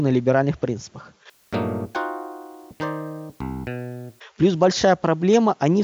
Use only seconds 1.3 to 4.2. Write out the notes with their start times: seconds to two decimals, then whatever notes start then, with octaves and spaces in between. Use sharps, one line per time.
1.53 G2 A#2 F#3 A3 A#3 D#4
1.95 D#4 F4 F#4 C5 F#5 G5
2.80 D#3 D#4 C5 D5
3.40 C2
3.67 B2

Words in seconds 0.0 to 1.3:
на либеральных принципах.